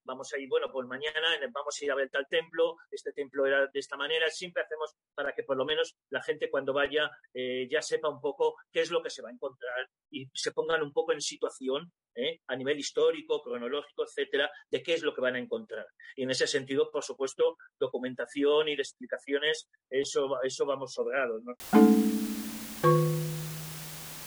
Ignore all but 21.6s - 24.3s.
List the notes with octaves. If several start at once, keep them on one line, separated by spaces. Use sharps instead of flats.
G#3 A3 C#4 D#4 A4
D#3 F4 B4 C#6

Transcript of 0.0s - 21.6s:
vamos a ir, bueno, pues mañana vamos a ir a ver tal templo, este templo era de esta manera, siempre hacemos para que por lo menos la gente cuando vaya eh, ya sepa un poco qué es lo que se va a encontrar y se pongan un poco en situación ¿eh? a nivel histórico, cronológico, etcétera, de qué es lo que van a encontrar. Y en ese sentido, por supuesto, documentación y explicaciones, eso, eso vamos sobrados, no es